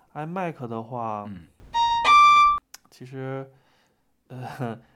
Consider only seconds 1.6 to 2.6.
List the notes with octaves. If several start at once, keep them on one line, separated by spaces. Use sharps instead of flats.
A#5
D6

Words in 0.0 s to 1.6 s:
，iMac 的话，